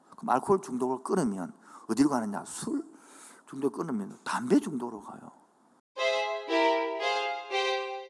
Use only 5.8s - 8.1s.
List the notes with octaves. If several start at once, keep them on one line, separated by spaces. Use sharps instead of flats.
G#4 C5 E5
E4 G4 A#4 E5
G#4 C5 F5
G4 C5 G5